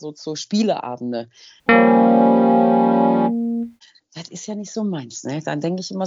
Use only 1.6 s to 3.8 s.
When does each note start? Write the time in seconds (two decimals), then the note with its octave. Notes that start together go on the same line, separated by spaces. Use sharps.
1.69 F3 G3 A#3 C#4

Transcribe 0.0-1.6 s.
so zu Spieleabende.